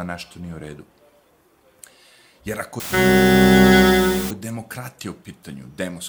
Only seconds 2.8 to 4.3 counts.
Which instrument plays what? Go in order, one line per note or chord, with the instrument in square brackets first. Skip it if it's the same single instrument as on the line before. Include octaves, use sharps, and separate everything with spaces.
[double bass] C2 [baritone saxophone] F#3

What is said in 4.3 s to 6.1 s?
je demokratija u pitanju, demos